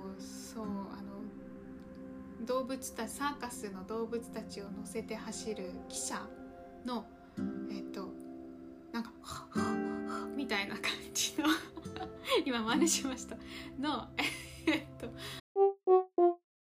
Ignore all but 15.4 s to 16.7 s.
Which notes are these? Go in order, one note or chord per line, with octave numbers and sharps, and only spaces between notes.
G4
F#4
F4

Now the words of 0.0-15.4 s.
そうあの動物たサーカスの動物たちを乗せて走る汽車のえっとなんか「はっはっみたいな感じの今真似しました。のえっと